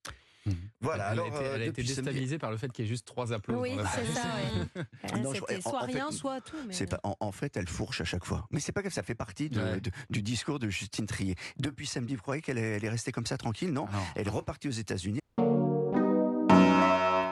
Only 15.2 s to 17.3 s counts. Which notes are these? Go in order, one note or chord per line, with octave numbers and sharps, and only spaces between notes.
D3 F#3 A#3
G3 B3 D#4
F#2
C#5 E5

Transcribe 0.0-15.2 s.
Voilà. elle alors, a été, euh, elle a été depuis samedi- déstabilisée par le fait qu'il y ait juste trois applaudissements. Oui, c'est ça. ouais. Non, je- C'était en- soit en fait, rien, soit tout. mais- C'est pas, en, en fait, elle fourche à chaque fois. Mais c'est pas que ça fait partie de- Ouais. de- du discours de Justine Trier. Depuis samedi, vous croyez qu'elle est, elle est restée comme ça tranquille? Non. Ah non. Elle est repartie aux États-Unis.